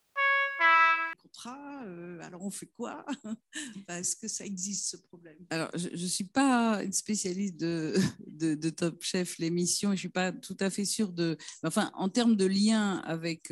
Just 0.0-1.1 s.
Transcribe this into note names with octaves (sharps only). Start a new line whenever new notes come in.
C#5
E4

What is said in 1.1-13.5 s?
contrats. Euh, alors, on fait quoi? Est-ce que ça existe, ce problème Alors, je ne suis pas une spécialiste de, de, Top Chef, l'émission. Je ne suis pas tout à fait sûre de. Enfin, en termes de lien avec.